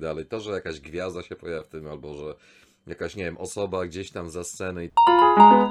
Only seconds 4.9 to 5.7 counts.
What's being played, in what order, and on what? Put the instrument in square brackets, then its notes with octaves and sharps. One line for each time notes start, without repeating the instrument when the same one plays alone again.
[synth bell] A#5
[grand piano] F4 [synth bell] B5
[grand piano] G#4 [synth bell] B5
[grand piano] G#3 [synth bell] A#5
[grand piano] B3